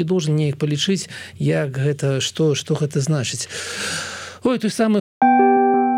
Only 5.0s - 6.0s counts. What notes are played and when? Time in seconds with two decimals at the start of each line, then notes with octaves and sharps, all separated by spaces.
5.22 B3 G5
5.39 G4
5.57 B3
5.74 B3